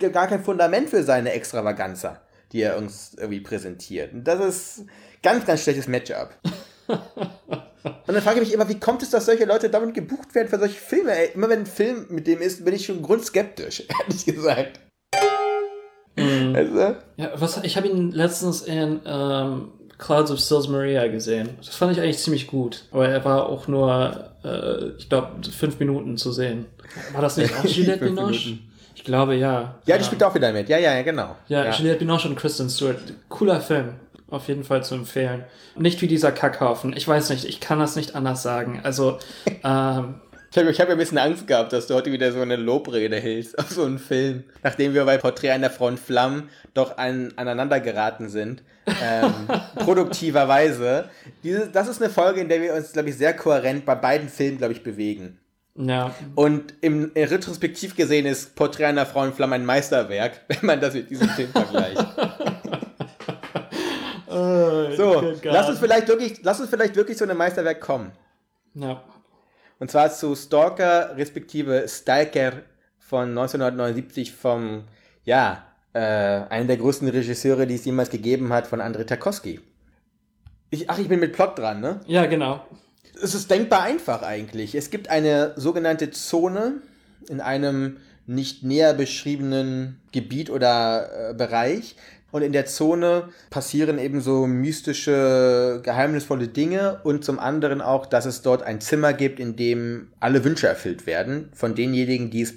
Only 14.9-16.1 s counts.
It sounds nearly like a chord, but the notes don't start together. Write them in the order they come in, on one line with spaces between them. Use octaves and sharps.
G5 F5 G#4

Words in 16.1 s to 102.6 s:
Mhm. Also? Ja, was, ich habe ihn letztens in ähm, Clouds of Sils Maria gesehen. Das fand ich eigentlich ziemlich gut. Aber er war auch nur, äh, ich glaube, fünf Minuten zu sehen. War das nicht auch Juliette Binoche? Ich glaube, ja. Ja, die spielt auch wieder mit. Ja, ja, ja, genau. Ja, ja. Juliette Binoche und Kristen Stewart. Cooler Film. Auf jeden Fall zu empfehlen. Nicht wie dieser Kackhaufen. Ich weiß nicht, ich kann das nicht anders sagen. Also, ähm, ich habe ich hab ja ein bisschen Angst gehabt, dass du heute wieder so eine Lobrede hältst auf so einen Film, nachdem wir bei Porträt einer Frau in Flammen doch an, aneinander geraten sind. Ähm, produktiverweise. Diese, das ist eine Folge, in der wir uns, glaube ich, sehr kohärent bei beiden Filmen, glaube ich, bewegen. Ja. Und im, im Retrospektiv gesehen ist Porträt einer Frau in Flammen ein Meisterwerk, wenn man das mit diesem Film vergleicht. So, lass uns vielleicht wirklich, lass uns vielleicht wirklich zu einem Meisterwerk kommen. Ja. Und zwar zu Stalker respektive Stalker von 1979 vom, ja, äh, einen der größten Regisseure, die es jemals gegeben hat, von Andrei Tarkovsky. Ich, ach, ich bin mit Plot dran, ne? Ja, genau es ist denkbar einfach eigentlich. Es gibt eine sogenannte Zone in einem nicht näher beschriebenen Gebiet oder äh, Bereich. Und in der Zone passieren eben so mystische, geheimnisvolle Dinge und zum anderen auch, dass es dort ein Zimmer gibt, in dem alle Wünsche erfüllt werden von denjenigen, die es